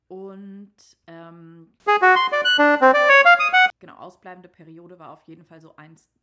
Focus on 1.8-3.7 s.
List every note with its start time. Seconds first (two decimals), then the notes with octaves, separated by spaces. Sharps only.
1.87 G#4
2.02 F#4
2.16 C6
2.32 D5
2.45 F#6
2.58 D4
2.81 C4
2.94 D5
3.09 C#5
3.25 F5
3.39 D#6
3.53 F#5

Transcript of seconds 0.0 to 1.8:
und ähm,